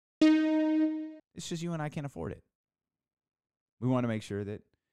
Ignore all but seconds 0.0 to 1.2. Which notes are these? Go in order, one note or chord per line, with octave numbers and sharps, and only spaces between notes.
D#4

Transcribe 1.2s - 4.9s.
It's just you and I can't afford it. We want to make sure that